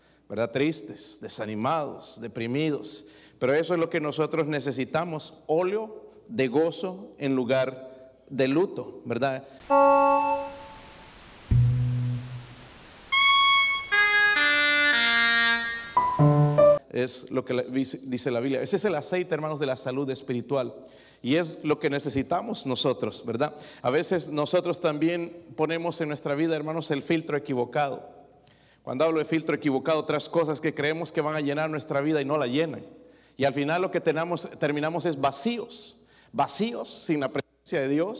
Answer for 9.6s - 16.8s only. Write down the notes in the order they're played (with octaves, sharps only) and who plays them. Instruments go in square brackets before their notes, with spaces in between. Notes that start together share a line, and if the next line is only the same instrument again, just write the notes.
[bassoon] C#4 [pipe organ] A5
[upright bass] B2
[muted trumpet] C#6
G#4
D4
A#3
[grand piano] B5
D3
D5